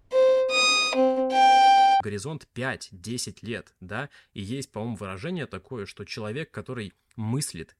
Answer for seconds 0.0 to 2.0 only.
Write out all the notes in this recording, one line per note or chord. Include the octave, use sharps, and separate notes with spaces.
C5
D#6
C4
G5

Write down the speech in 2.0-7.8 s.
горизонт 5-10 лет, да, и есть, по-моему, выражение такое, что человек, который мыслит